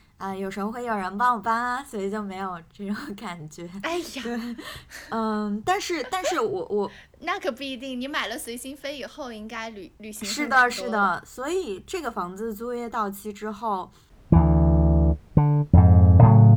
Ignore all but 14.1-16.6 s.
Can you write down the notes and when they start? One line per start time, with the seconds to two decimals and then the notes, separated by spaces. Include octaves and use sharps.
14.32 D2 E3
15.37 D3
15.73 F2 G#2
16.22 A2 C#3 F#3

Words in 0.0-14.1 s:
啊，有时候会有人帮我搬啊，所以就没有这种 感觉。哎呀，嗯，但是但是我我 那可不一定，你买了随心飞以后，应该旅旅行是的，是的，所以这个房子租约到期之后，